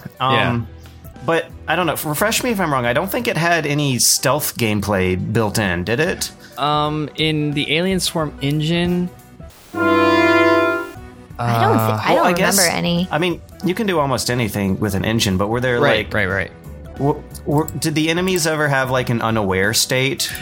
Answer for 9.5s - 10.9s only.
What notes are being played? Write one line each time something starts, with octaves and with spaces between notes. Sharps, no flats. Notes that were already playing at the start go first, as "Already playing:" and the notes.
G2 E4 F4